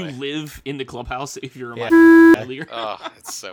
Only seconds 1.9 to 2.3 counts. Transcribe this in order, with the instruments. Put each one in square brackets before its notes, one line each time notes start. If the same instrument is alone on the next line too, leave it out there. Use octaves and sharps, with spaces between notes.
[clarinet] E4